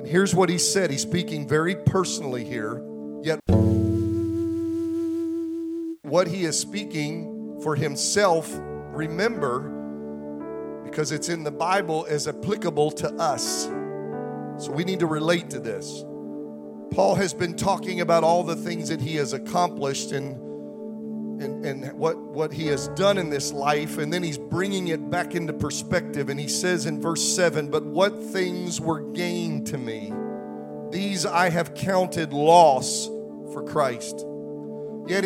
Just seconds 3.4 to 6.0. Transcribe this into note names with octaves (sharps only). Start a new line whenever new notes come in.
F#2 A2 E4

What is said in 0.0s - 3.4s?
here's what he said. He's speaking very personally here, yet